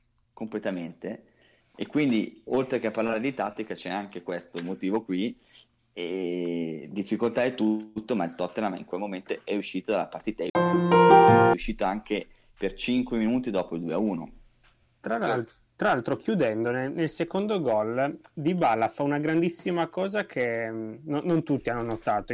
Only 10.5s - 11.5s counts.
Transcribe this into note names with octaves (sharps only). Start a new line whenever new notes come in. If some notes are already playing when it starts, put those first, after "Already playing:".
F3 C5
F3
F3 A#4
F3 G4
A#2 F4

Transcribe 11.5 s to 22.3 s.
uscito anche per 5 minuti dopo il 2-1. Tra l'altro, tra l'altro chiudendo, nel, nel, secondo gol Di Balla fa una grandissima cosa che mm, no, non tutti hanno notato.